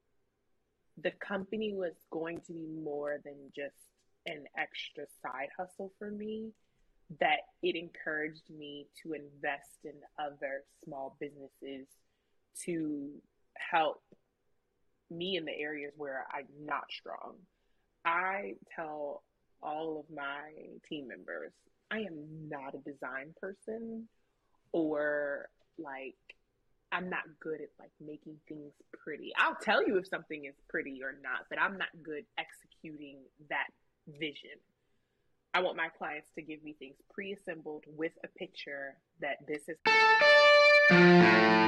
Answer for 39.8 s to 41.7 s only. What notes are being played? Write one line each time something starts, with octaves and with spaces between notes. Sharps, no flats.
A4
D5
F3
A2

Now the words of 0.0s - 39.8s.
the company was going to be more than just an extra side hustle for me, that it encouraged me to invest in other small businesses to help me in the areas where I'm not strong. I tell all of my team members, I am not a design person or like I'm not good at like making things pretty. I'll tell you if something is pretty or not, but I'm not good executing that vision. I want my clients to give me things pre-assembled with a picture that this is